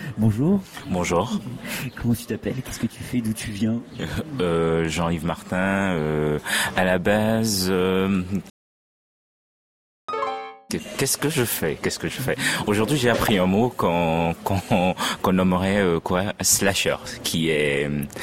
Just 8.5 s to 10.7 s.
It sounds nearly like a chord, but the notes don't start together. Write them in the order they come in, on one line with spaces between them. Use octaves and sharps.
D#6 A4 C#5 C6 G5